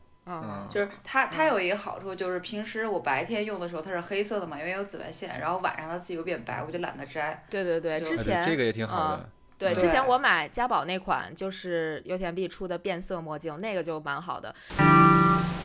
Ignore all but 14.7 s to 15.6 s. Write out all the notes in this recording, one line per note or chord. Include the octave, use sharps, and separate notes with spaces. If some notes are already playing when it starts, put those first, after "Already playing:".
D3 F3 G3 E4 G4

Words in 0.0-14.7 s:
嗯，就是它它有一个好处就是平时我白天用的时候它是黑色的嘛，因为有紫外线，然后晚上它自己又变白，我就懒得摘。对对对，之前这个也挺好的。对，嗯之前我买嘉宝那款就是优田碧出的变色墨镜，那个就蛮好的。